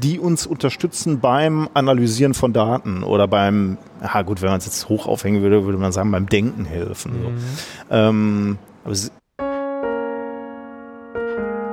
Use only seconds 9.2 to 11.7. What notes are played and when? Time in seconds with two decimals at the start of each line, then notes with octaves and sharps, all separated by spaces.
9.39 C#4 C#5
9.83 A#3 A#4
11.15 A#3 A#4
11.37 G#3 G#4